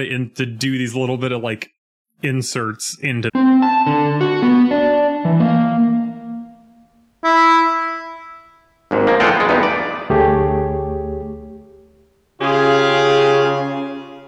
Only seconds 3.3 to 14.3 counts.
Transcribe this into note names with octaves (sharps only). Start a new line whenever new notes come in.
C4
A5
D3
F#4
B3
D4
E3
A#3
E4
G#1 D#2 G#2
F3 A#3
E2 G#3 F4 A4 F#5 G5
G#3 B3
E2 G2 B3 D#4
D5
D2 A3 G4 G#4 C#5
C#3 F4 G4 G#4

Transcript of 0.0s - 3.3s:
in, to do these little bit of like inserts into